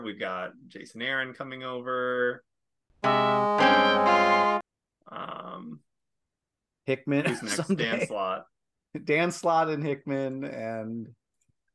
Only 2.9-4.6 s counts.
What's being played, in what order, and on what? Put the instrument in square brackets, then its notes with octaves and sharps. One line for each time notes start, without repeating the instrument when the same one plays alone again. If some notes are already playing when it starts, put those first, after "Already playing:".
[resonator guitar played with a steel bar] C3 [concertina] G#3 [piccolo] E5
[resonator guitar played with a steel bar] G2 C4 C#4 [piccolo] G5
[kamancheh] F4 [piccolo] C6